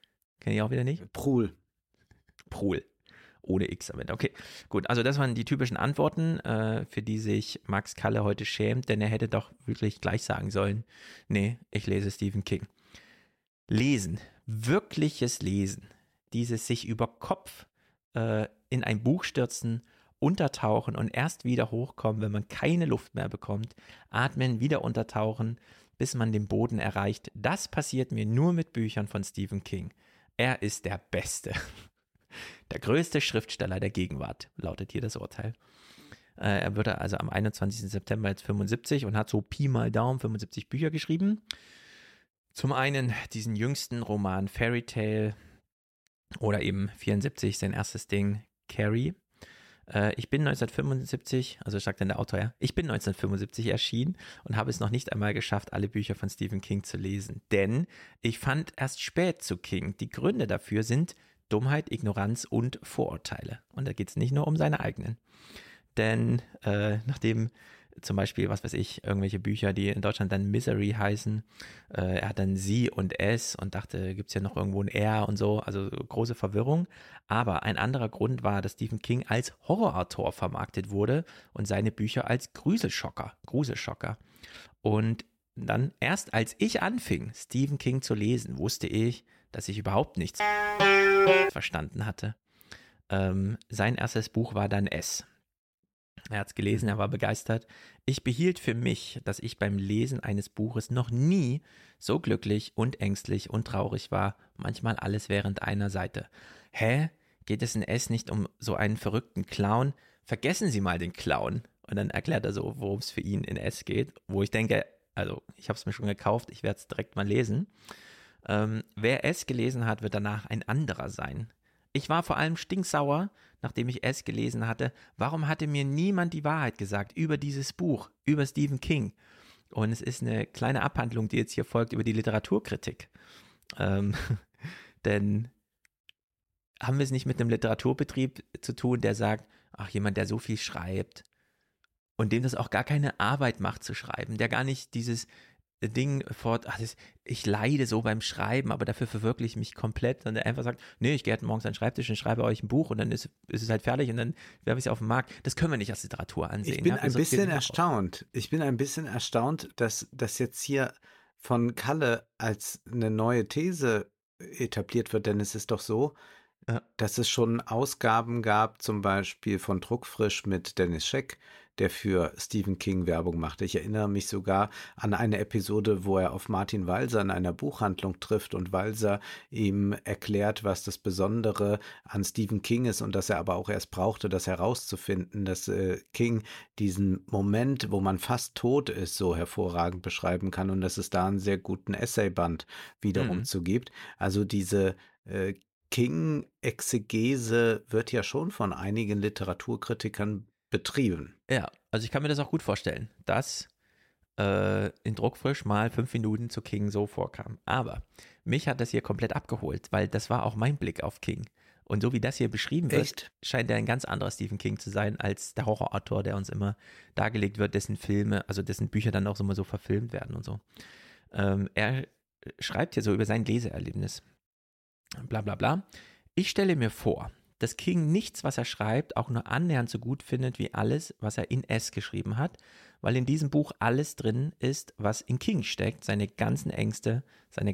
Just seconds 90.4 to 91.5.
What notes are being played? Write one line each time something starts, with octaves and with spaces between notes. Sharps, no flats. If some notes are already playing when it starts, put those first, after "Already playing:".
Already playing: G#3
G3
F#3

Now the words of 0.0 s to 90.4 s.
Kenne ich auch wieder nicht. Prul. Prol. Ohne X am Ende. Okay, gut. Also das waren die typischen Antworten, äh, für die sich Max Kalle heute schämt, denn er hätte doch wirklich gleich sagen sollen, nee, ich lese Stephen King. Lesen, wirkliches Lesen, dieses sich über Kopf äh, in ein Buch stürzen, untertauchen und erst wieder hochkommen, wenn man keine Luft mehr bekommt, atmen, wieder untertauchen, bis man den Boden erreicht. Das passiert mir nur mit Büchern von Stephen King. Er ist der Beste. Der größte Schriftsteller der Gegenwart, lautet hier das Urteil. Äh, er wurde also am 21. September jetzt 75 und hat so Pi mal Daumen 75 Bücher geschrieben. Zum einen diesen jüngsten Roman Fairy Tale, Oder eben 74 sein erstes Ding, Carrie. Äh, ich bin 1975, also sagt dann der Autor, ja, ich bin 1975 erschienen und habe es noch nicht einmal geschafft, alle Bücher von Stephen King zu lesen. Denn ich fand erst spät zu King. Die Gründe dafür sind Dummheit, Ignoranz und Vorurteile. Und da geht es nicht nur um seine eigenen. Denn äh, nachdem zum Beispiel, was weiß ich, irgendwelche Bücher, die in Deutschland dann Misery heißen. Äh, er hat dann Sie und S und dachte, gibt's ja noch irgendwo ein R und so, also große Verwirrung. Aber ein anderer Grund war, dass Stephen King als Horrorautor vermarktet wurde und seine Bücher als Gruselschocker, Gruselschocker. Und dann erst als ich anfing, Stephen King zu lesen, wusste ich, dass ich überhaupt nichts